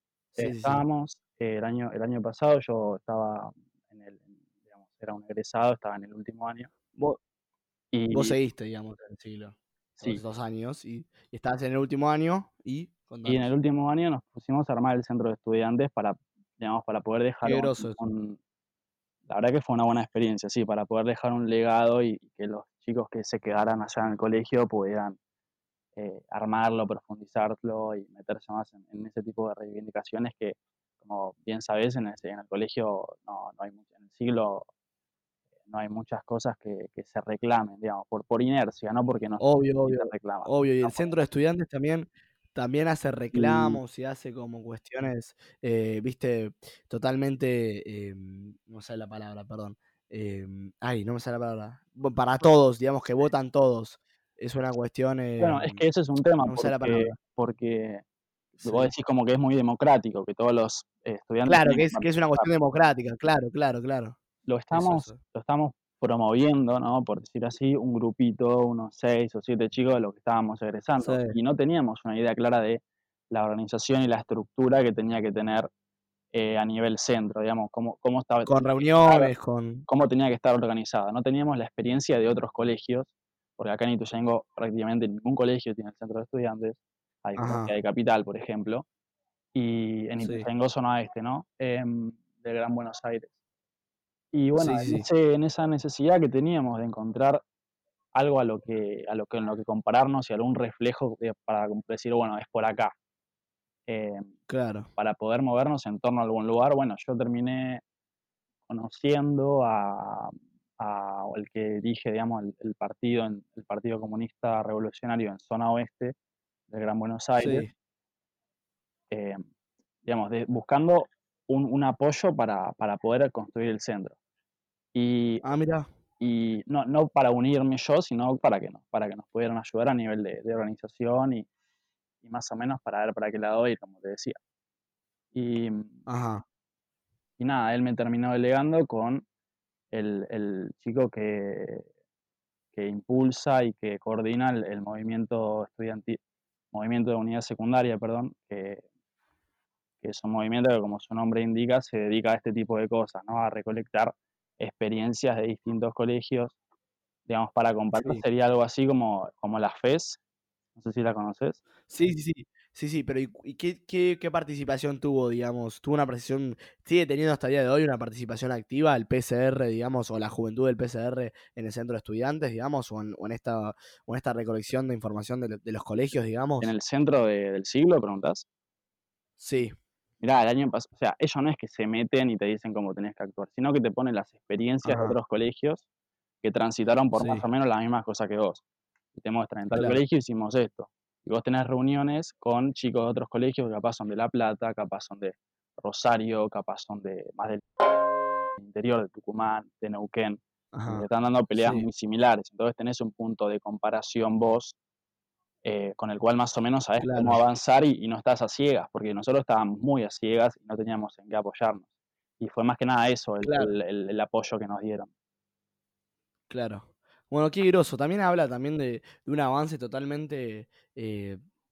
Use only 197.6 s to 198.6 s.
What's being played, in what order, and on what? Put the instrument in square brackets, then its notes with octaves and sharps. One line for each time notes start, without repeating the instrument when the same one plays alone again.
[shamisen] C#3 G#3 [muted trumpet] C5